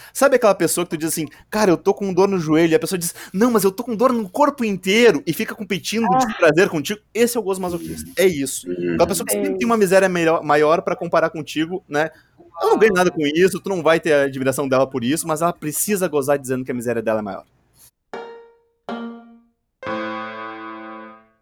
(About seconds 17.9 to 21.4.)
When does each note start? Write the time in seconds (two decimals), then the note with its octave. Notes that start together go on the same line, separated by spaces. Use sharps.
18.13 A#4
18.89 A#3
19.83 A2 C5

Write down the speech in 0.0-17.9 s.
Sabe aquela pessoa que tu diz assim, cara, eu tô com dor no joelho, e a pessoa diz, não, mas eu tô com dor no corpo inteiro, e fica competindo ah. de prazer contigo. Esse é o gozo masoquista. É isso. Aquela pessoa que sempre tem uma miséria melhor, maior para comparar contigo, né? Eu não ganho nada com isso, tu não vai ter a admiração dela por isso, mas ela precisa gozar dizendo que a miséria dela é maior.